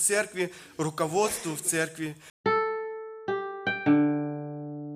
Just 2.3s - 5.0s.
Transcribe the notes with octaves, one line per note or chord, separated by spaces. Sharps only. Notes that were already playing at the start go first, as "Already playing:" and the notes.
A4
G4
G5
D3